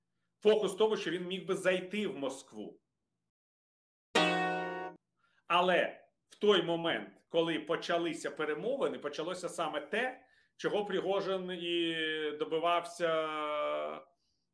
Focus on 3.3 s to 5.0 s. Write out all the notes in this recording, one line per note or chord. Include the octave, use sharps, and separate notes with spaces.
F2 F3 D#4 F#4 G4 A#4